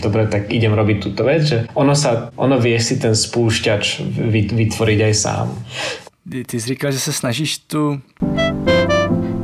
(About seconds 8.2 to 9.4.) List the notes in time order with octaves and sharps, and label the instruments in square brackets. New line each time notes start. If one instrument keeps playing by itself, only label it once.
[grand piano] E2 D3 G3
[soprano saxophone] E5
[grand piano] G2 F3 C4 E4 [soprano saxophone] C5
[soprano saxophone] D5
[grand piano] A2 F3 C4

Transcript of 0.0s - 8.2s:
dobre, tak idem robiť túto vec, že ono sa, ono vie si ten spú spoušťač vytvoriť aj sám. Ty jsi říkal, že se snažíš tu